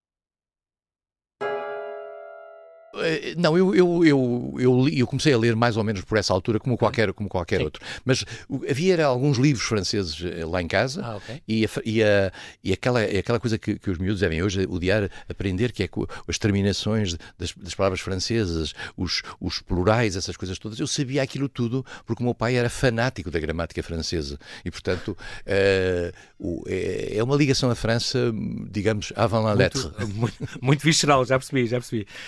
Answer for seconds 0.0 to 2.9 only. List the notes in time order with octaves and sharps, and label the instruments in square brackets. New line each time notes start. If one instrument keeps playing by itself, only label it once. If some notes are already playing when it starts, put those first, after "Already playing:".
[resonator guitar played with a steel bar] G#4 B4 D5 [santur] E5 F5